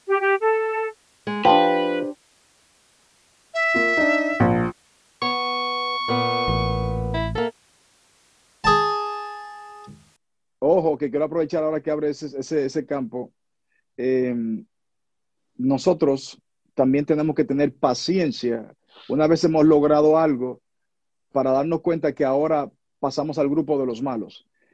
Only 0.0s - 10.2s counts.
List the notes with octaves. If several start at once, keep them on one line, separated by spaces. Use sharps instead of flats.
G4
G4
A4
G#3
F3 D4 G4 B4 C5 G5
E5
A#3 F4
D4 D#4
A#1
B3 C#6
A#2 B3
A1
E4
A#3 A4 E5
G#4 A5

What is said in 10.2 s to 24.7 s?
ojo, que quiero aprovechar ahora que abre ese, ese, campo, em, nosotros también tenemos que tener paciencia. Una vez hemos logrado algo, para darnos cuenta que ahora pasamos al grupo de los malos.